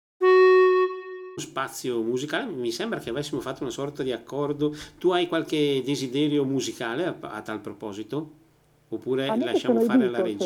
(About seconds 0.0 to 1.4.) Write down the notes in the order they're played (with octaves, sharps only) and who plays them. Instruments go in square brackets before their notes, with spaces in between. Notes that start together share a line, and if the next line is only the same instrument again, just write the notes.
[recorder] F#4